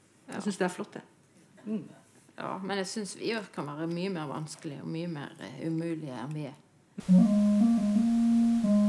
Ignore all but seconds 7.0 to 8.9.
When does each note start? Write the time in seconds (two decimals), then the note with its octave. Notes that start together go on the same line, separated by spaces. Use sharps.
7.08 F#3
7.18 A#3
7.25 G#3
7.60 A#3
7.78 G#3
7.95 A#3
8.63 G#3